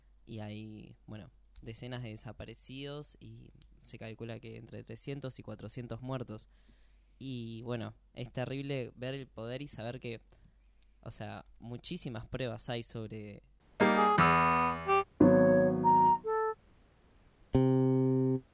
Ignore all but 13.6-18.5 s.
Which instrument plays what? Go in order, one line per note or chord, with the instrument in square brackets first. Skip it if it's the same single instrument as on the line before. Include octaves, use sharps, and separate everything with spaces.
[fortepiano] G3 A#3 D#4
[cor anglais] G#4
[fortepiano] E2 E6 [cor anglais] B3
[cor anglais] G4
[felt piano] G#1 F#3 B3 [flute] C#5
[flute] A#5
A4
[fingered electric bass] C3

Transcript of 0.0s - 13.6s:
y hay bueno decenas de desaparecidos y se calcula que entre 300 y 400 muertos y bueno es terrible ver el poder y saber que o sea, muchísimas pruebas hay sobre